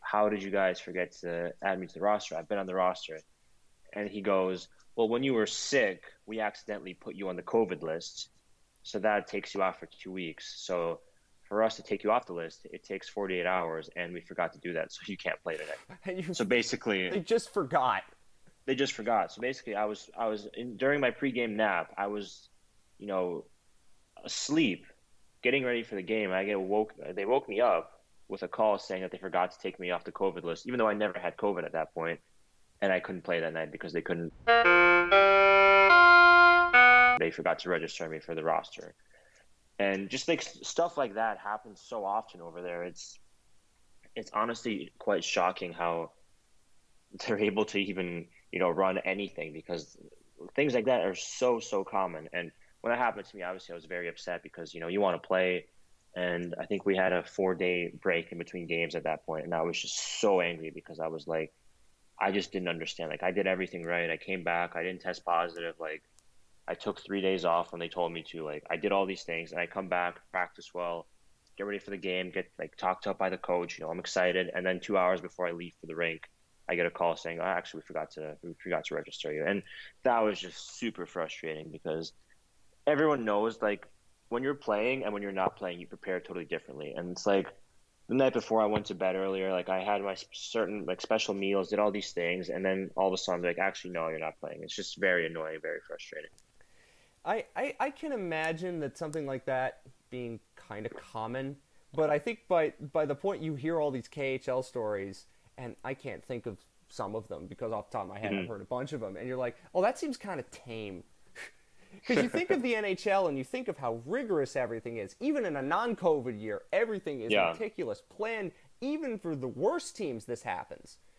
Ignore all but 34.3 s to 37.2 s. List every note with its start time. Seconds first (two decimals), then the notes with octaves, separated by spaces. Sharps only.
34.48 A#3
34.64 F3
35.12 G3
35.89 F4
36.73 B3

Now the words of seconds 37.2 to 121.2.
They forgot to register me for the roster, and just like stuff like that happens so often over there. It's it's honestly quite shocking how they're able to even you know run anything because things like that are so so common. And when that happened to me, obviously I was very upset because you know you want to play and I think we had a four day break in between games at that point, and I was just so angry because I was like, I just didn't understand. Like I did everything right. I came back. I didn't test positive. Like I took three days off when they told me to. Like I did all these things, and I come back, practice well, get ready for the game, get like talked up by the coach. You know, I'm excited, and then two hours before I leave for the rink, I get a call saying, oh, "Actually, we forgot to we forgot to register you," and that was just super frustrating because everyone knows like when you're playing and when you're not playing, you prepare totally differently. And it's like the night before I went to bed earlier, like I had my certain like special meals, did all these things, and then all of a sudden, like actually no, you're not playing. It's just very annoying, very frustrating. I, I, I can imagine that something like that being kind of common, but I think by by the point you hear all these KHL stories, and I can't think of some of them because off the top of my head mm-hmm. I've heard a bunch of them, and you're like, oh, that seems kind of tame Because you think of the NHL and you think of how rigorous everything is. Even in a non-COVID year, everything is yeah. meticulous, planned. Even for the worst teams, this happens.